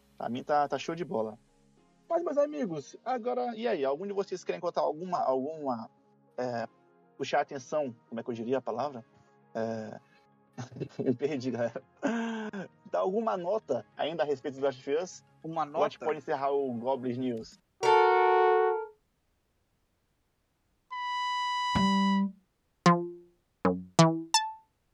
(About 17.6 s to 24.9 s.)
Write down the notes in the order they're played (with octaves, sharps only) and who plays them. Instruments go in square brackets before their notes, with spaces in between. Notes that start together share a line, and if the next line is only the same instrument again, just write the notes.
[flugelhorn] F#4 [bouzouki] A4 A#4
[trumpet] B5
[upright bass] G3
[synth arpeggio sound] F3
F#2
E3
A5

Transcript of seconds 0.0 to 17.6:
Pra mim tá, tá show de bola. Mas, meus amigos, agora, e aí? Algum de vocês querem contar alguma, alguma, é, puxar atenção, como é que eu diria a palavra? É... Me perdi, galera. Dá alguma nota ainda a respeito do Last of Us? Uma nota? pode encerrar o Goblins News?